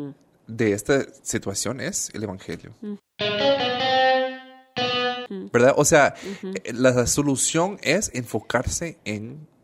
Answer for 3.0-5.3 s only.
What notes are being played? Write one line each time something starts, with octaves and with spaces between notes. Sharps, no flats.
G#3
C#4
B3
C4
B3